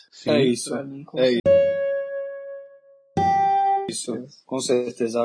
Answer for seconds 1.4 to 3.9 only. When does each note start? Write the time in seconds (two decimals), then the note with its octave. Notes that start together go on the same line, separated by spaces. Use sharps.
1.46 C#5
3.17 G4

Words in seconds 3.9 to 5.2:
isso. Com certeza.